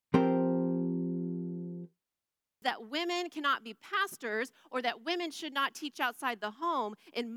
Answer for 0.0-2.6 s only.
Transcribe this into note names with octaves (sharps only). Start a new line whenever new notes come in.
F3 C4 G4 A#4 C5